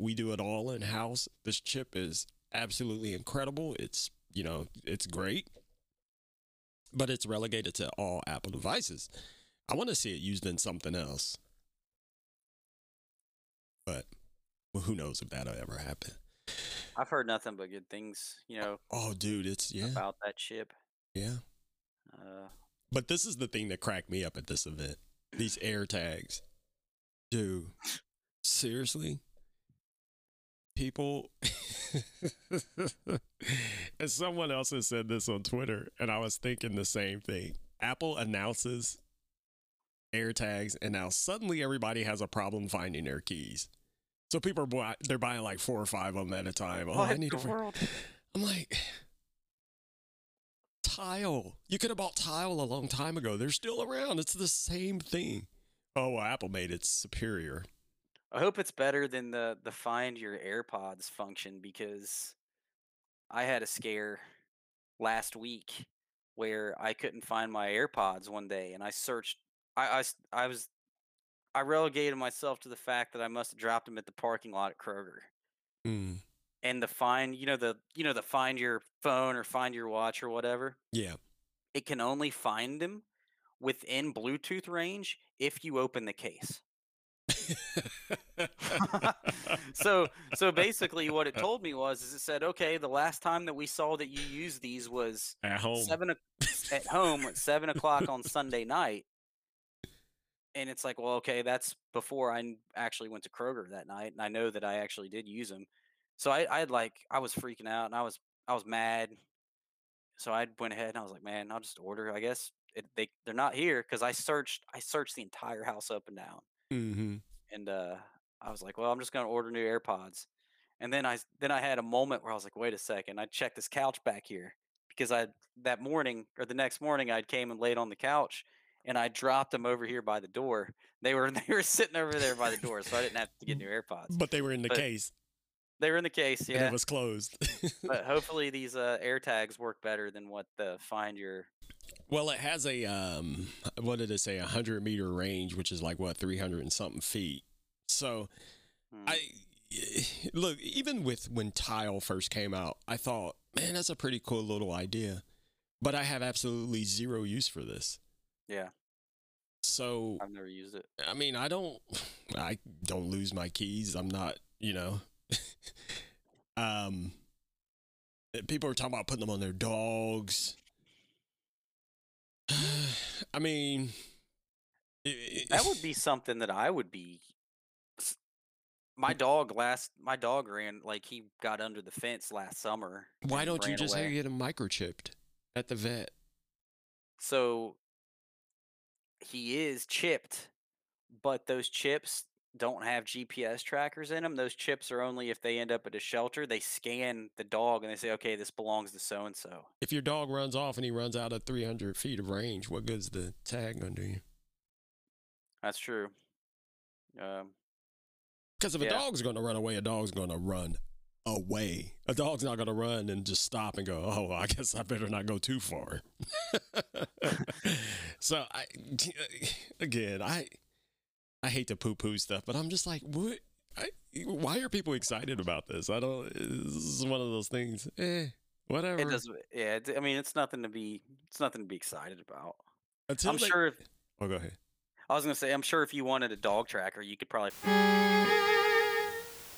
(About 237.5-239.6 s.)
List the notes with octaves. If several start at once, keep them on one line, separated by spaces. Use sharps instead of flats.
G3 G#4
A#4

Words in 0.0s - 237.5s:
We do it all in house. This chip is absolutely incredible. It's, you know, it's great, but it's relegated to all Apple devices. I want to see it used in something else. But well, who knows if that'll ever happen? I've heard nothing but good things, you know, Oh, dude, it's, yeah, about that ship. yeah. Uh, But this is the thing that cracked me up at this event. These air tags. Dude, seriously? People and someone else has said this on Twitter, and I was thinking the same thing. Apple announces air tags, and now suddenly everybody has a problem finding their keys. So people are buy- they're buying like four or five of them at a time. Oh, I what need the to. world? I'm like, tile. You could have bought tile a long time ago. They're still around. It's the same thing. Oh, well, Apple made it superior. I hope it's better than the the find your AirPods function because I had a scare last week where I couldn't find my AirPods one day, and I searched. I I, I was I relegated myself to the fact that I must have dropped him at the parking lot at Kroger. Mm, And the find, you know the you know the find your phone or find your watch or whatever. yeah. It can only find them within Bluetooth range if you open the case. so so basically what it told me was is it said okay the last time that we saw that you used these was At home. seven o- at home at seven o'clock on sunday night and it's like well okay that's before I actually went to kroger that night and i know that i actually did use them so i i had like i was freaking out and i was i was mad. So i went ahead and i was like man i'll just order. I guess it, they they're not here because i searched i searched the entire house up and down. Hmm and uh, I was like, "Well, I'm just going to order new AirPods." And then I then I had a moment where I was like, "Wait a second! I checked this couch back here. Because I that morning or the next morning I'd came and laid on the couch and I dropped them over here by the door. They were they were sitting over there by the door, so I didn't have to get new AirPods. But they were in the But- case They were in the case, and yeah. it was closed. but hopefully these uh, AirTags work better than what the Find Your. well, it has a, um, what did it say? A 100 meter range, which is like, what, 300 and something feet. So Hmm. I look even with when tile first came out, I thought, man, that's a pretty cool little idea. But I have absolutely zero use for this. yeah, So I've never used it. I mean, I don't, I don't lose my keys. I'm not, you know, um, people are talking about putting them on their dogs. I mean, That would be something that I would be. My dog last, my dog ran like he got under the fence last summer. Why don't you just away. get him microchipped at the vet? So he is chipped, but those chips don't have GPS trackers in them. Those chips are only if they end up at a shelter. They scan the dog and they say, okay, this belongs to so and so. If your dog runs off and he runs out of 300 feet of range, what good's the tag gonna do you? That's true. Um, Because if a dog's going to run away, a dog's going to run away. A dog's not going to run and just stop and go, oh, I guess I better not go too far. so I, again, I, I hate to poo-poo stuff, but I'm just like, what? I, why are people excited about this? I don't. This is one of those things. Eh, whatever. it does. Yeah. I mean, it's nothing to be. It's nothing to be excited about. Until I'm they- sure. If, Oh, go ahead. I was gonna say, I'm sure if you wanted a dog tracker, you could probably